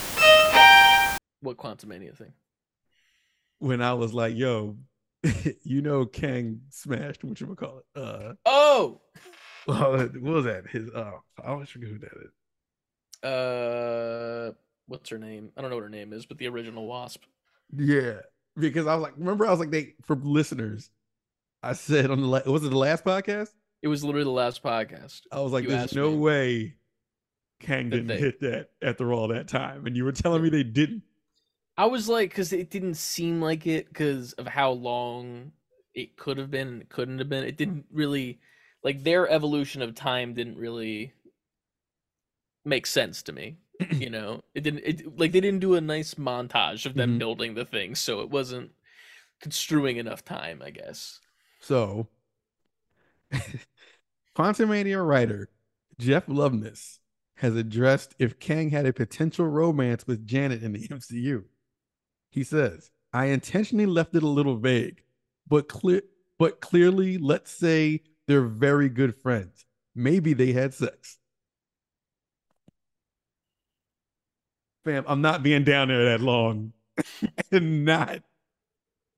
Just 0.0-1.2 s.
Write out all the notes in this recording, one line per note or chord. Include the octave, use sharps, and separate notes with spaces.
D#5 E6
G5 A#5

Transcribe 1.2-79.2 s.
what Quantumania thing? When I was like, yo, you know Kang smashed what you call it. Uh Oh, what was that? His uh I always forget who that is. uh, what's her name? I don't know what her name is, but the original Wasp. Yeah. Because I was like, remember I was like they for listeners, I said on the la- was it the last podcast? It was literally the last podcast. I was like, You there's no me. way Kang didn't they- hit that after all that time. And you were telling me they didn't. I was like, because it didn't seem like it because of how long it could have been and it couldn't have been. It didn't really, like, their evolution of time didn't really make sense to me. you know, it didn't, it, like, they didn't do a nice montage of them Mhm. building the thing. So it wasn't construing enough time, I guess. So Quantumania writer Jeff Loveness has addressed if Kang had a potential romance with Janet in the MCU. He says, I intentionally left it a little vague, but clear but clearly, let's say they're very good friends. Maybe they had sex. Fam, I'm not being down there that long. and not.